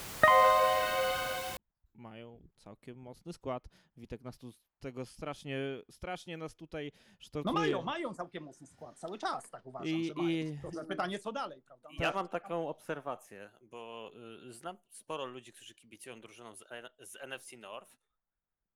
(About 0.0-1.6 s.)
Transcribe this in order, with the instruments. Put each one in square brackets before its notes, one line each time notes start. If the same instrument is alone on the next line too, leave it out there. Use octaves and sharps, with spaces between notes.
[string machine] C5 F#5 [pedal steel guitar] D#5 C6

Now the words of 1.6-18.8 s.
mają całkiem mocny skład. Witek nas tu tego strasznie, strasznie nas tutaj No mają, mają całkiem mocny skład, cały czas tak uważam, I- że mają. i- To pytanie co dalej, prawda? No Ja mam taką obserwację, bo y, znam sporo ludzi, którzy kibicują drużynom z, z NFC North.